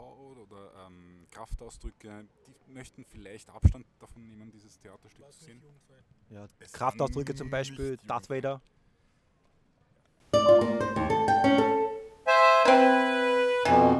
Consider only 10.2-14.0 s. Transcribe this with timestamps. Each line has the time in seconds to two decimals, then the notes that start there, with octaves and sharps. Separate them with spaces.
10.33 D5
10.49 F4
10.61 A#3
10.80 C5
10.96 D#2
11.10 A4
11.28 G5
11.44 C#4
11.58 A4
12.27 C5 E5 G#5
12.65 C4 E4 B4
13.65 F2 B2 E3